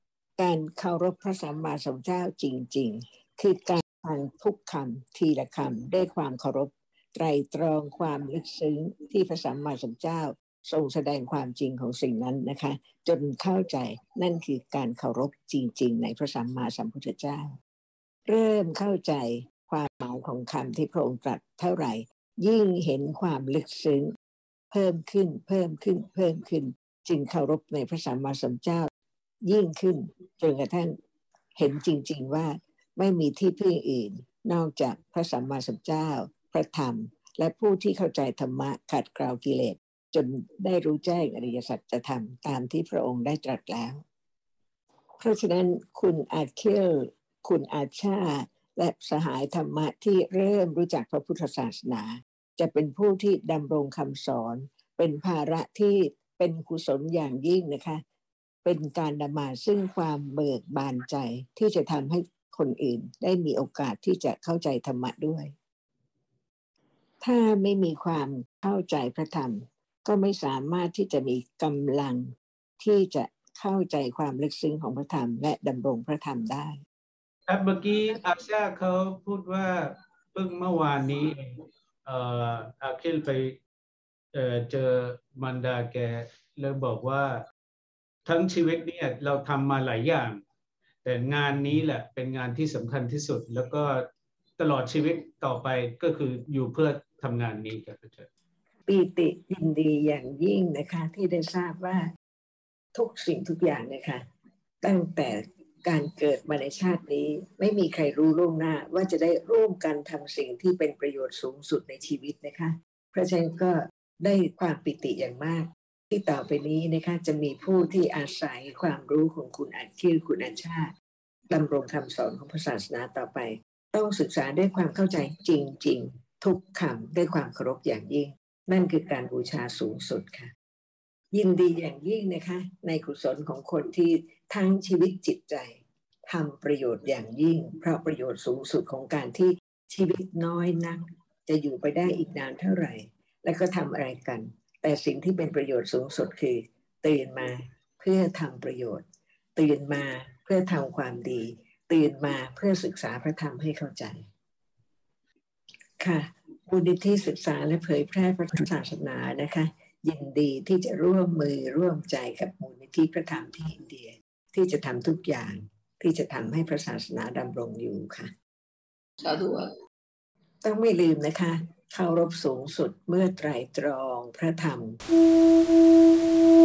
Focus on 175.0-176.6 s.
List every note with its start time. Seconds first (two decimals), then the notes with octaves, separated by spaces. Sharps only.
175.11 E4
175.66 E4
176.22 E4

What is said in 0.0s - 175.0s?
การเคารพพระสัมมาสัมพุทธเจ้าจริง ๆ คือการฟังทุกคำทีละคำด้วยความเคารพไตรตรองความลึกซึ้งที่พระสัมมาสัมพุทธเจ้าทรงแสดงความจริงของสิ่งนั้นนะคะจนเข้าใจนั่นคือการเคารพจริง ๆ ในพระสัมมาสัมพุทธเจ้าเริ่มเข้าใจความหมายของคำที่พระองค์ตรัสเท่าไหร่ยิ่งเห็นความลึกซึ้งเพิ่มขึ้นเพิ่มขึ้นเพิ่มขึ้นจึงเคารพในพระสัมมาสัมพุทธเจ้ายิ่งขึ้นจนกระทั่งเห็นจริง ๆว่าไม่มีที่พึ่งอื่นนอกจากพระสัมมาสัมพุทธเจ้าพระธรรมและผู้ที่เข้าใจธรรมะขัดเกลากิเลสจนได้รู้แจ้งอริยสัจธรรมตามที่พระองค์ได้ตรัสแล้วเพราะฉะนั้นคุณอาเคิลคุณอาชาและสหายธรรมะที่เริ่มรู้จักพระพุทธศาสนาจะเป็นผู้ที่ดำรงคำสอนเป็นภาระที่เป็นกุศลอย่างยิ่งนะคะเป็นการดำมาซึ่งความเบิกบานใจที่จะทำให้คนอื่นได้มีโอกาสที่จะเข้าใจธรรมะด้วยถ้าไม่มีความเข้าใจพระธรรมก็ไม่สามารถที่จะมีกำลังที่จะเข้าใจความลึกซึ้งของพระธรรม และดำรงพระธรรมได้ครับเมื่อกี้อาชาเขาพูดว่าเพิ่งเมื่อวานนี้เอ่ออาคิลไปเอ่อเจอมันดาแกแล้วบอกว่าทั้งชีวิตเนี่ยเราทำมาหลายอย่างแต่งานนี้แหละเป็นงานที่สำคัญที่สุด แล้วก็ตลอดชีวิตต่อไปก็คืออยู่เพื่อทำงานนี้ครับอาจารย์ปีติยินดีอย่างยิ่งนะคะ ที่ได้ทราบว่าทุกสิ่งทุกอย่างนะคะตั้งแต่การเกิดมาในชาตินี้ไม่มีใครรู้ล่วงหน้า ว่าจะได้ร่วมกันทำสิ่งที่เป็นประโยชน์สูงสุดในชีวิตนะคะเพราะฉะนั้นก็ได้ความปิติอย่างมากที่ต่อไปนี้นะคะจะมีผู้ที่อาศัยความรู้ของคุณอัจฉริคุณอัญชาติดำรงคำสอนของพระศาสนาต่อไปต้องศึกษาด้วยความเข้าใจจริง ๆ ทุกคำด้วยความเคารพอย่างยิ่งนั่นคือการบูชาสูงสุดค่ะยินดีอย่างยิ่งนะคะ ในกุศลของคนที่ทั้งชีวิตจิตใจทำประโยชน์อย่างยิ่ง เพราะประโยชน์สูงสุดของการที่ชีวิตน้อยนักจะอยู่ไปได้อีกนานเท่าไหร่และก็ทำอะไรกันแต่สิ่งที่เป็นประโยชน์สูงสุดคือตื่นมาเพื่อทำประโยชน์ตื่นมาเพื่อทำความดีตื่นมาเพื่อศึกษาพระธรรมให้เข้าใจค่ะมูลนิธิศึกษาและเผยแพร่พระศาสนานะคะยินดีที่จะร่วมมือร่วมใจกับมูลนิธิพระธรรมที่อินเดียที่จะทำทุกอย่างที่จะทำให้พระศาสนาดำรงอยู่ค่ะสาธุต้องไม่ลืมนะคะเคารพสูงสุดเมื่อไตรตรองพระธรรม